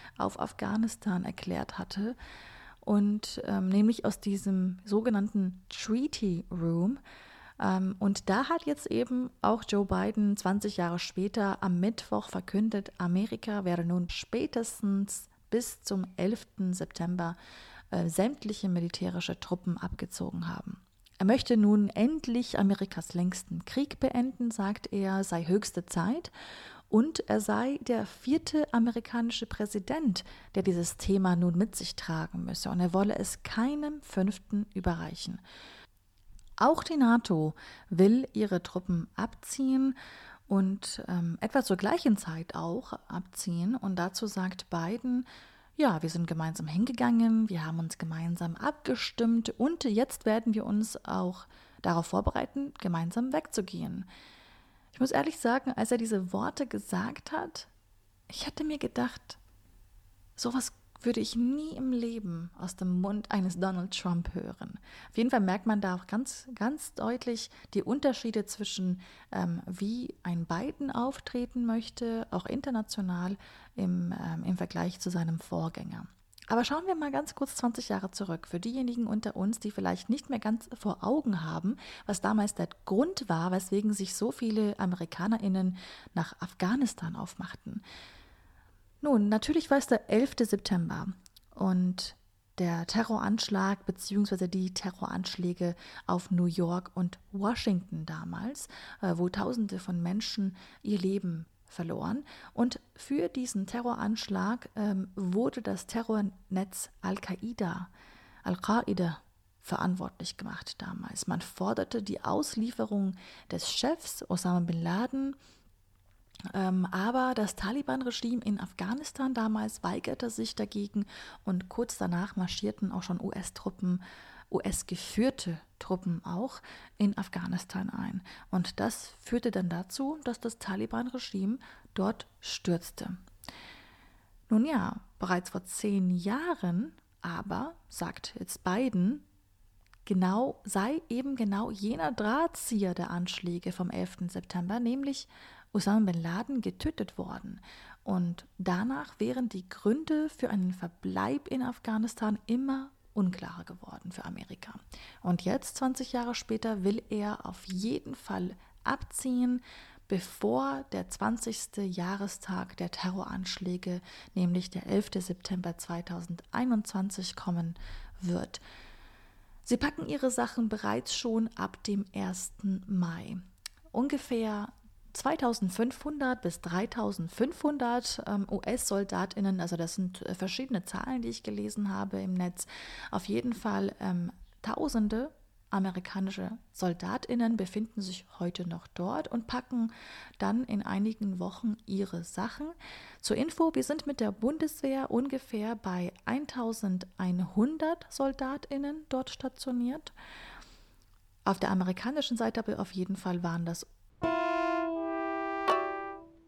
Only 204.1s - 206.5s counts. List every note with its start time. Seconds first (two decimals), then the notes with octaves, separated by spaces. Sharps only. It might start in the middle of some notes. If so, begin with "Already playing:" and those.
204.23 E4 F4
204.97 G4
205.68 F#4 D5 E5